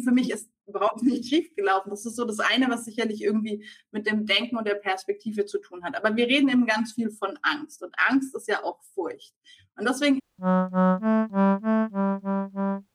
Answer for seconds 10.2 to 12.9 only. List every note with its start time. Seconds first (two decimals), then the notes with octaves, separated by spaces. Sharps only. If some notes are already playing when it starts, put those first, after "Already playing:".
10.41 F#3
10.71 F#3
11.01 A3
11.32 G3
11.62 A3
11.92 G3
12.22 G3
12.53 G3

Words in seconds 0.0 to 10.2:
für mich ist überhaupt nicht schief gelaufen. Das ist so das eine, was sicherlich irgendwie mit dem Denken und der Perspektive zu tun hat. Aber wir reden eben ganz viel von Angst und Angst ist ja auch Furcht. Und deswegen